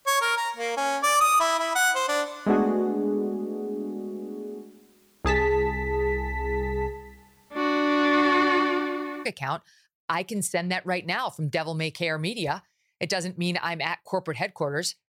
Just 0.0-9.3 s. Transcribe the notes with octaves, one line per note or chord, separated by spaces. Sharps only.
C#5
A#4
A#5
A#3
C#4
D5
D#6
E4
E4
F#5
C5
D4
G#3 A3 B3 D4 F#4 G#4
C2 G#4 A5 B6
D4 F#4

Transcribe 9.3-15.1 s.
account. I can send that right now from devil may care media. It doesn't mean i'm at corporate headquarters